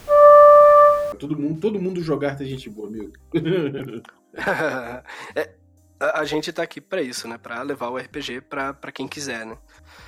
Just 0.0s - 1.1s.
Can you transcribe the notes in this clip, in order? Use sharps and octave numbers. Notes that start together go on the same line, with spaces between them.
D5